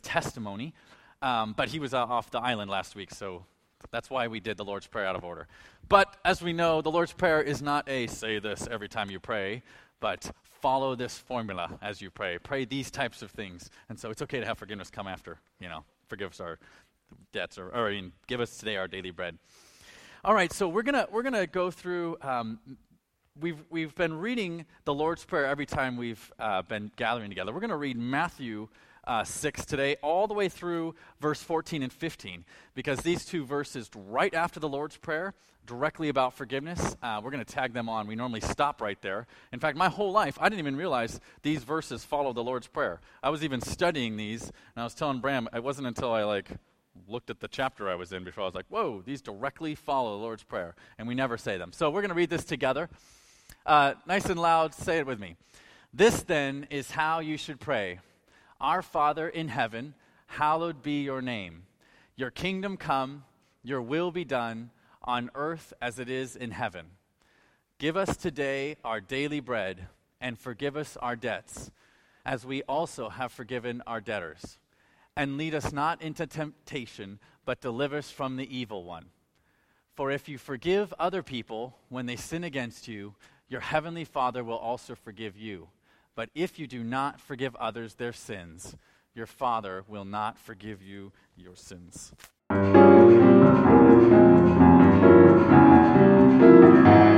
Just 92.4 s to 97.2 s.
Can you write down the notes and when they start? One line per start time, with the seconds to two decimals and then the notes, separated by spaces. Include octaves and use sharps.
92.50 G2
92.74 G3 C#4 F4 G#4
92.96 A#2
93.19 G3 C4
93.42 E1
93.65 E2 C3 E3 A#3
93.87 A#2
94.11 F3 G#3 C4
94.33 F1
94.56 E2 C3
94.79 G2
95.02 F3 A#3 C#4 E4
95.25 E1
95.48 E2 C#3 E3
95.71 E2
95.93 C#3 G3
96.17 C3
96.39 F3 A#3 E4
96.62 G#1
96.85 G#2 E3